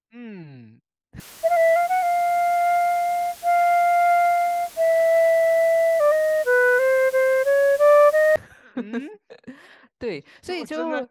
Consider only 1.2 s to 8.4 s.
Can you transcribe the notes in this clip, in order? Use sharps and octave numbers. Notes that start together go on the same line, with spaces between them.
E5
F5
E5
F5
F#5
F5
F5
E5
D5
D#5
B4
C5
C5
C#5
D5
D#5